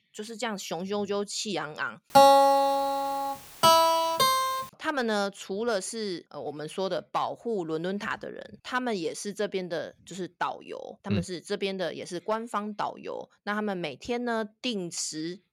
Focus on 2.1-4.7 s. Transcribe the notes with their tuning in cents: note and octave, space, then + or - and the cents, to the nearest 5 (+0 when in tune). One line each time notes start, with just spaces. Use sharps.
C#4 -10
E4 -10
C5 +5